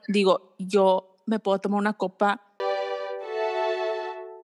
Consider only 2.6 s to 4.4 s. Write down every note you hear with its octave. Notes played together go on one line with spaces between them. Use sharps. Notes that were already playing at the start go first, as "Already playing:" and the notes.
Already playing: G4 B4 D5
F#4 A4 E5 A5